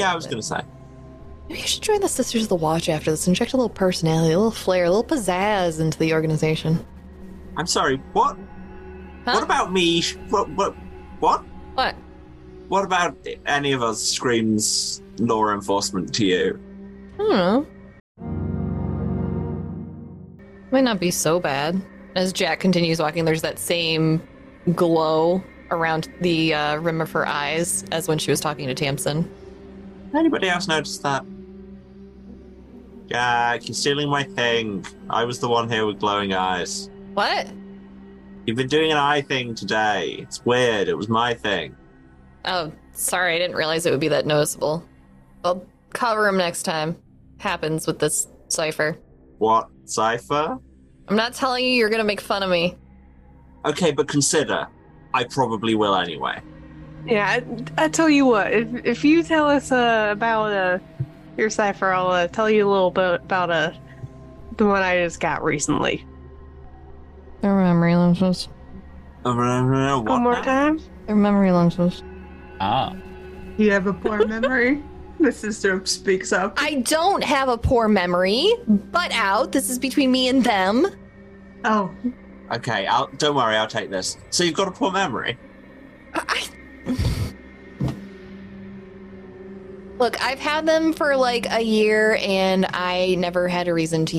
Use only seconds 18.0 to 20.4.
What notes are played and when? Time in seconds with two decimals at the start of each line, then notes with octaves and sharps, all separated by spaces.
18.20 C#2 F#2 D#3 F3 F#3 A#3